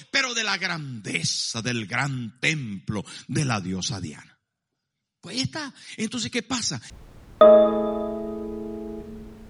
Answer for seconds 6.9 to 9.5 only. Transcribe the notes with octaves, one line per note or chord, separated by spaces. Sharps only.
A3 E4 G#4 D#5